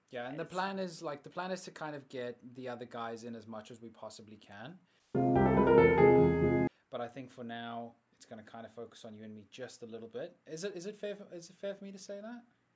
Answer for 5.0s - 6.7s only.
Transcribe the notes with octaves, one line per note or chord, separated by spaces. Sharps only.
C3 F3 G#3 F4
C2 G4
A4
C3 F3 G#3 B4
A#4
E2 A4
C3 F3 G#3 G#4
E2
C3 F3 G#3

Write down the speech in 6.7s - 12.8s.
But I think for now it's going to kind of focus on you and me just a little bit. Is it is it fair for, is it fair for me to say that?